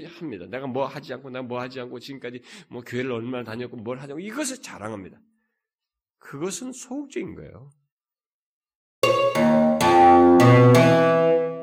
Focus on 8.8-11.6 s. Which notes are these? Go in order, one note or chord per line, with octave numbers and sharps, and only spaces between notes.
C#5
D#2
F2
B2
E3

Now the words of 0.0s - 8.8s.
합니다. 내가 뭐 하지 않고 내가 뭐 하지 않고 지금까지 뭐 교회를 얼마나 다녔고 뭘 하지 않고 이것을 자랑합니다. 그것은 소극적인 거예요.